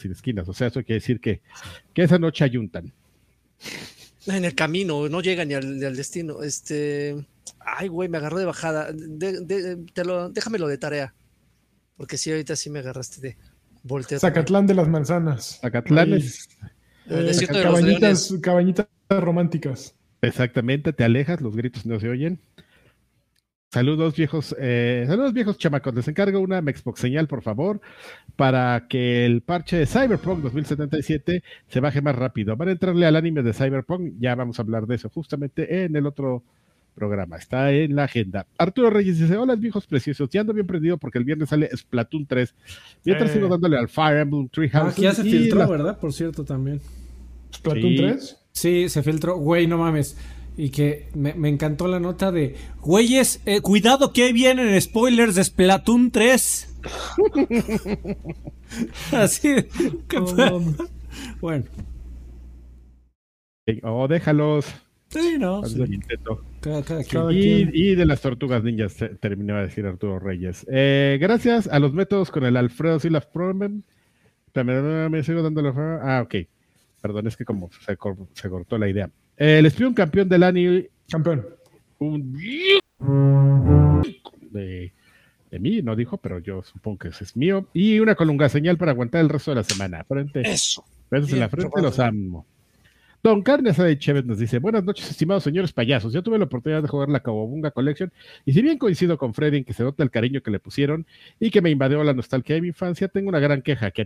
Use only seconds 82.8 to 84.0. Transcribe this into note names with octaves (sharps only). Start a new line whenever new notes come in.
C#3
F2 D3